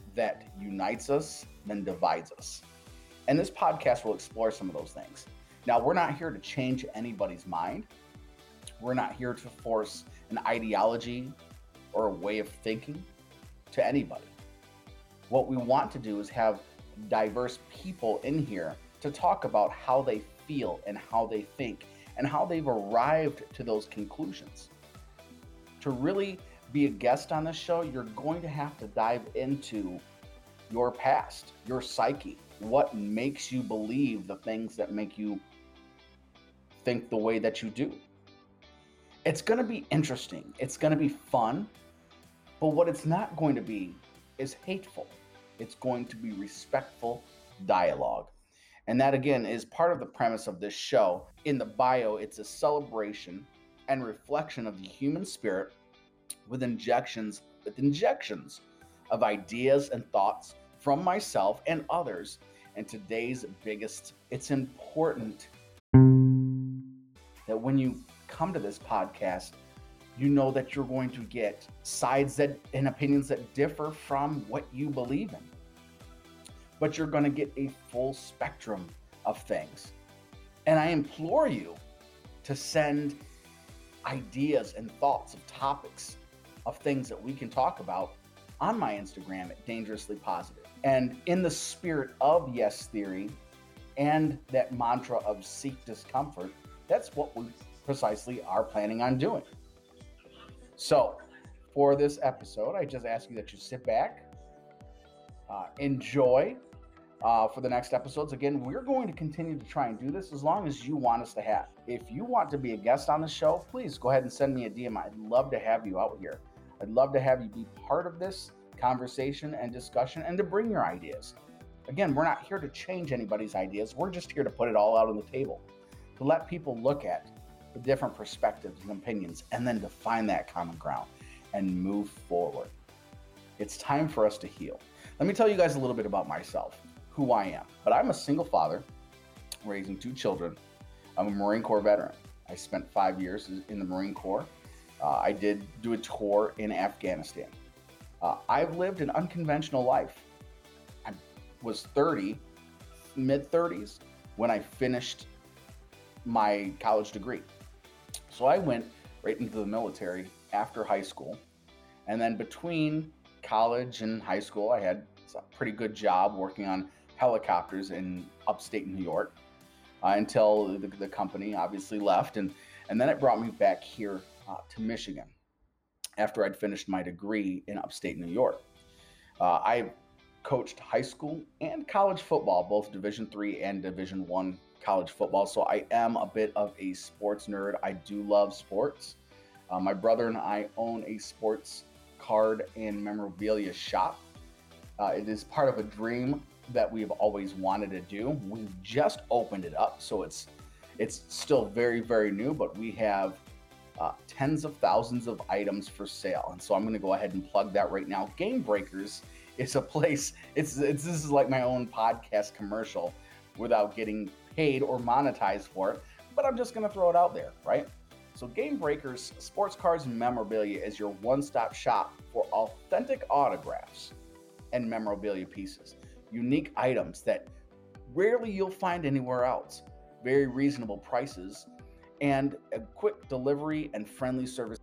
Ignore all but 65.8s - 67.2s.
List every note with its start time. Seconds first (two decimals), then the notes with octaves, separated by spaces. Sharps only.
65.94 C3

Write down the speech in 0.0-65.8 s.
that unites us than divides us. And this podcast will explore some of those things. Now, we're not here to change anybody's mind. We're not here to force an ideology or a way of thinking to anybody. What we want to do is have diverse people in here to talk about how they feel and how they think and how they've arrived to those conclusions. To really be a guest on this show, you're going to have to dive into your past, your psyche, what makes you believe the things that make you think the way that you do. It's going to be interesting, it's going to be fun, but what it's not going to be is hateful. It's going to be respectful dialogue. And that, again, is part of the premise of this show. In the bio, it's a celebration and reflection of the human spirit with injections with injections of ideas and thoughts from myself and others. And today's biggest, it's important